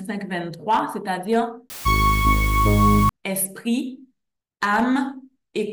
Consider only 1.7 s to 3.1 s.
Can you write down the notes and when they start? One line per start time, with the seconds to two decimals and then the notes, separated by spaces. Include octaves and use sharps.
1.85 G#1 C#6
2.24 G#1
2.64 G#2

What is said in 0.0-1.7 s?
5, 23, c'est-à-dire